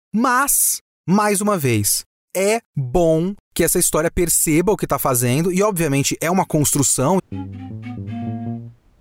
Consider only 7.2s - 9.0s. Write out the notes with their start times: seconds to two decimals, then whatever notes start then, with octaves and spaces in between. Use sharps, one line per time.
7.32 G2 C#4
7.52 B3
7.57 C4
7.70 A2
7.83 B3
7.97 G2
8.08 G#2 A#3
8.22 A#2
8.27 A2
8.46 A#2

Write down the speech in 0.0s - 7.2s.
Mas, mais uma vez, é bom que essa história perceba o que está fazendo e, obviamente, é uma construção.